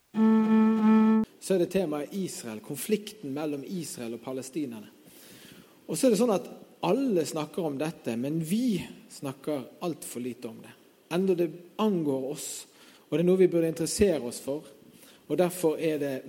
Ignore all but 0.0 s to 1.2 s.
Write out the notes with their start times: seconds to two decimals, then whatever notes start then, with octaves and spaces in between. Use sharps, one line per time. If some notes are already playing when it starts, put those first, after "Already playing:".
0.16 A3
0.48 A3
0.81 A3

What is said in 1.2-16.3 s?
så er det temaet Israel. Konflikten mellom Israel og palestinerne. Og så er det sånn at alle snakker om dette, men vi snakker altfor lite om det. Enda det angår oss, og det er noe vi burde interessere oss for. Og Derfor er det